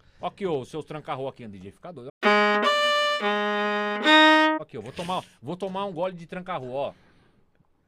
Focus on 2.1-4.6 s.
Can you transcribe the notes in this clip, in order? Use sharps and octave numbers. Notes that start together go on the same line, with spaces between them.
G#3
D5
G#3
D#4